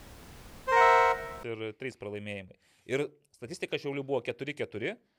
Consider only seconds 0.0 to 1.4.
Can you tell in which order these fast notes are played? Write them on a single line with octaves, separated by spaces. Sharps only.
C5 A#4 F#5 E5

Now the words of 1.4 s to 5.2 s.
ir trys pralaimėjimai. Ir statistika šiaulių buvo 4-4,